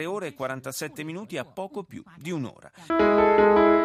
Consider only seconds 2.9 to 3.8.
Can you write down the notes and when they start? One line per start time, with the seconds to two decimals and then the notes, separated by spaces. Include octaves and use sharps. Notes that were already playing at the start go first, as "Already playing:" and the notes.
Already playing: E4
2.99 G#3
3.18 A4
3.38 G#3
3.56 E4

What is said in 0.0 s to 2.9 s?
ore e 47 minuti a poco più di un'ora.